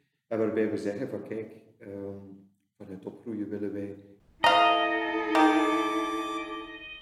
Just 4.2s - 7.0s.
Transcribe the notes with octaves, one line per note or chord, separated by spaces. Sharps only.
E4 A4 D#5 F5 A#5
D#3 D6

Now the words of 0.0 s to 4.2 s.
En waarbij we zeggen van kijk, um, vanuit opgroeien willen wij